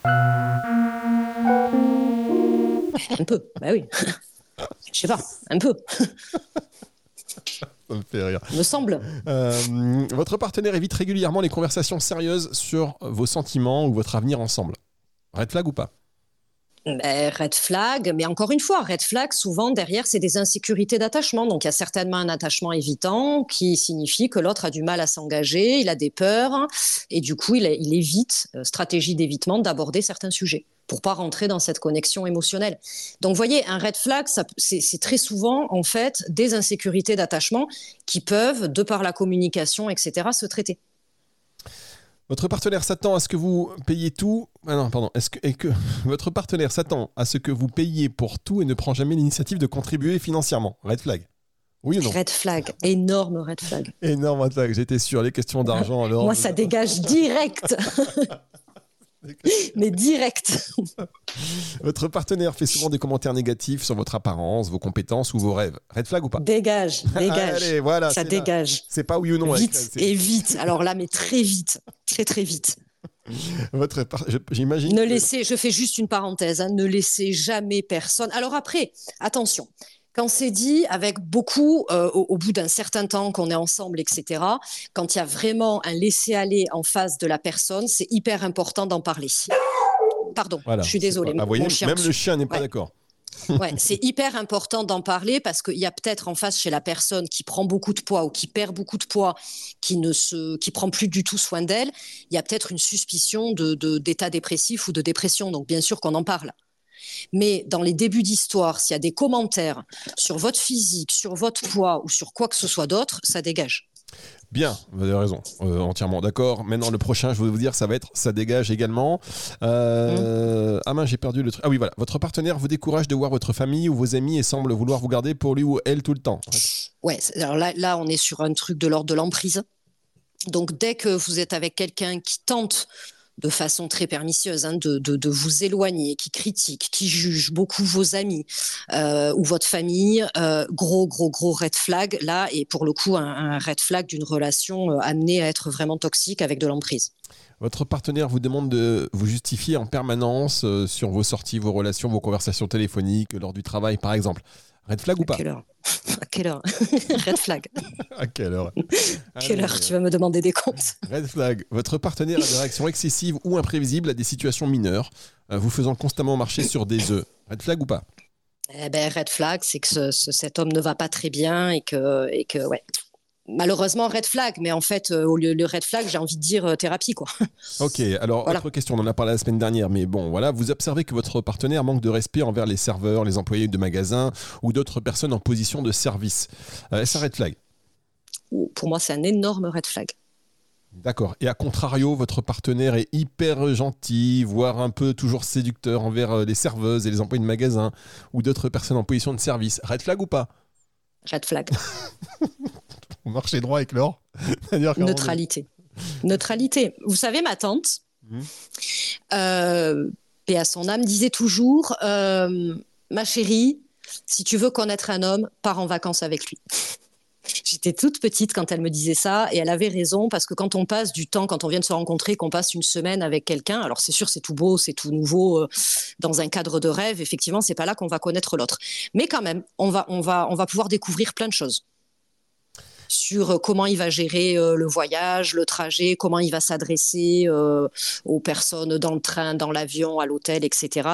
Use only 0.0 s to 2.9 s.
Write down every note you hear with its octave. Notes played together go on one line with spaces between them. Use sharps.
B2 F5 E6 F#6
A#3
B4 F#5 G5
C4
D#4 F4 F#4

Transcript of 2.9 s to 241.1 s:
un peu, bah oui. Je sais pas, un peu, Ça me fait rire. me semble. Euh, votre partenaire évite régulièrement les conversations sérieuses sur vos sentiments ou votre avenir ensemble. Red flag ou pas? Ben, red flag, mais encore une fois, red flag, souvent derrière, c'est des insécurités d'attachement. Donc il y a certainement un attachement évitant qui signifie que l'autre a du mal à s'engager, il a des peurs, et du coup, il, évite, euh, stratégie d'évitement, d'aborder certains sujets pour pas rentrer dans cette connexion émotionnelle. Donc, voyez, un red flag, c'est très souvent, en fait, des insécurités d'attachement qui peuvent, de par la communication, etc., se traiter. Votre partenaire s'attend à ce que vous payiez tout. Ah non, pardon. Est-ce que, votre partenaire s'attend à ce que vous payiez pour tout et ne prend jamais l'initiative de contribuer financièrement Red flag. Oui ou non? Red flag, énorme red flag. Énorme red flag. J'étais sûr. Les questions d'argent alors. Moi, ça dégage direct. Mais direct. Votre partenaire fait souvent des commentaires négatifs sur votre apparence, vos compétences ou vos rêves. Red flag ou pas? Dégage, dégage. Allez, voilà. ça dégage. C'est pas oui ou non. vite et vite. Alors là, mais très vite. Très, très vite. Votre par- J'imagine. Ne que- laissez, je fais juste une parenthèse, hein, ne laissez jamais personne. Alors après, attention. Quand c'est dit avec beaucoup, euh, au, au bout d'un certain temps qu'on est ensemble, etc., quand il y a vraiment un laisser-aller en face de la personne, c'est hyper important d'en parler. Pardon, Voilà. je suis désolée. Ah, voyez, chien même le chien n'est pas Ouais. d'accord. Ouais, c'est hyper important d'en parler parce qu'il y a peut-être en face chez la personne qui prend beaucoup de poids ou qui perd beaucoup de poids, qui ne se, qui prend plus du tout soin d'elle. Il y a peut-être une suspicion de- d'état dépressif ou de dépression. Donc bien sûr qu'on en parle. Mais dans les débuts d'histoire, s'il y a des commentaires sur votre physique, sur votre poids ou sur quoi que ce soit d'autre, ça dégage. Bien, vous avez raison, euh, entièrement d'accord. Maintenant, le prochain, je vais vous dire, ça va être ça dégage également. Euh, Ah mince, j'ai perdu le truc. Ah oui, voilà. Votre partenaire vous décourage de voir votre famille ou vos amis et semble vouloir vous garder pour lui ou elle tout le temps. Ouais, alors là, là, on est sur un truc de l'ordre de l'emprise. Donc, dès que vous êtes avec quelqu'un qui tente de façon très pernicieuse hein, de, de, de vous éloigner, qui critique, qui juge beaucoup vos amis euh, ou votre famille, euh, gros, gros, gros red flag, là, et pour le coup, un, red flag d'une relation euh, amenée à être vraiment toxique avec de l'emprise. Votre partenaire vous demande de vous justifier en permanence sur vos sorties, vos relations, vos conversations téléphoniques, lors du travail, par exemple. Red flag ou pas À quelle heure À quelle heure Red flag. À quelle heure Quelle Allez, heure tu vas me demander des comptes Red flag. Votre partenaire a des réactions excessives ou imprévisibles à des situations mineures, euh, vous faisant constamment marcher sur des œufs. Red flag ou pas Eh ben, red flag, c'est que ce- ce- cet homme ne va pas très bien et que, et que ouais. Malheureusement, red flag, mais en fait, euh, au lieu de red flag, j'ai envie de dire euh, thérapie, quoi. Ok, alors Voilà. autre question, on en a parlé la semaine dernière, mais bon, voilà, vous observez que votre partenaire manque de respect envers les serveurs, les employés de magasins ou d'autres personnes en position de service. Euh, Est-ce un red flag? Ou- Pour moi, c'est un énorme red flag. D'accord. Et à contrario, votre partenaire est hyper gentil, voire un peu toujours séducteur envers les serveuses et les employés de magasins ou d'autres personnes en position de service. Red flag ou pas? Red flag. Vous marchez droit avec l'or Neutralité. Neutralité. Vous savez, ma tante, euh, paix à son âme, disait toujours euh, Ma chérie, si tu veux connaître un homme, pars en vacances avec lui. J'étais toute petite quand elle me disait ça et elle avait raison parce que quand on passe du temps, quand on vient de se rencontrer, qu'on passe une semaine avec quelqu'un, alors c'est sûr c'est tout beau, c'est tout nouveau euh, dans un cadre de rêve, effectivement c'est pas là qu'on va connaître l'autre. Mais quand même, on va on va on va pouvoir découvrir plein de choses sur euh, comment il va gérer euh, le voyage, le trajet, comment il va s'adresser aux personnes dans le train, dans l'avion, à l'hôtel, etc.